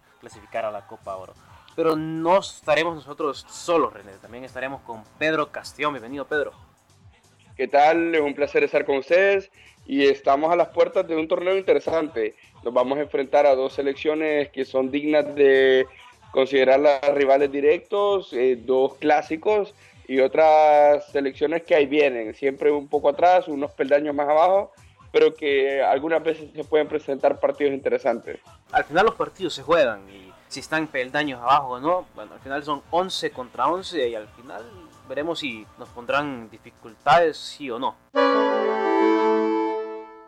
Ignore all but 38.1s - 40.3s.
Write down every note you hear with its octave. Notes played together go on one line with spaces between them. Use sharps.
C#4 B4 D5
A3 B4
G4
A4
G4
E4
A3
E4
E4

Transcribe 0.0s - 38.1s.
clasificar a la Copa Oro. Pero no estaremos nosotros solos, René. También estaremos con Pedro Castellón. Bienvenido, Pedro. ¿Qué tal? Es un placer estar con ustedes y estamos a las puertas de un torneo interesante. Nos vamos a enfrentar a dos selecciones que son dignas de considerar las rivales directos, eh, dos clásicos y otras selecciones que ahí vienen, siempre un poco atrás, unos peldaños más abajo, pero que algunas veces se pueden presentar partidos interesantes. Al final los partidos se juegan y si están peldaños abajo o no, bueno, al final son 11 contra 11 y al final veremos si nos pondrán dificultades sí o no.